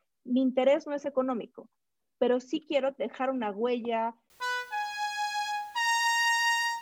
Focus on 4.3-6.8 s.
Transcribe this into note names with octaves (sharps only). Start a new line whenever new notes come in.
B4
G#5
A#5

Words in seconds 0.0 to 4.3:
mi interés no es económico, pero sí quiero dejar una huella